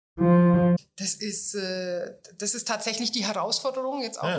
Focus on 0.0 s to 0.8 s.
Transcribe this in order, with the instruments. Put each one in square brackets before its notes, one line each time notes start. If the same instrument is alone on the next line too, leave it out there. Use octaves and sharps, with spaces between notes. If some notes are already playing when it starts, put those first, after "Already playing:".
[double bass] F3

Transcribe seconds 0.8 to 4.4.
das ist, äh, das ist tatsächlich die Herausforderung jetzt auch Ja.